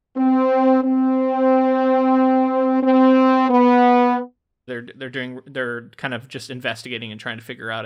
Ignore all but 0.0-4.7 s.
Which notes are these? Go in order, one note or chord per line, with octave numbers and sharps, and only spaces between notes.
C4
C4
C4
B3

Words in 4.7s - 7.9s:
They're they're doing they're kind of just investigating and trying to figure out.